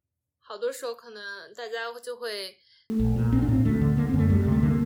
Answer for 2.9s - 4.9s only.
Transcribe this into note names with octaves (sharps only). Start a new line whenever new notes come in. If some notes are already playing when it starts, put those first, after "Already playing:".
Already playing: A3
A#1
A#2
A#1 C4
D4
A2 C4
D2 A3
D3
D3 A#3
C4
F#2
A3
D2 G3
G3
C3
A3
D3 A#3